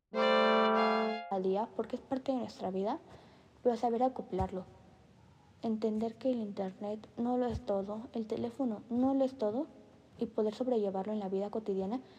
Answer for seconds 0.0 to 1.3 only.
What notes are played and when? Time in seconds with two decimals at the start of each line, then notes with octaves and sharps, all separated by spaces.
0.14 G3 A3 C5 D5
0.75 F5 G#5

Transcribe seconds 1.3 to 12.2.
a día porque es parte de nuestra vida, pero saber acoplarlo. Entender que el Internet no lo es todo, el teléfono no lo es todo y poder sobrellevarlo en la vida cotidiana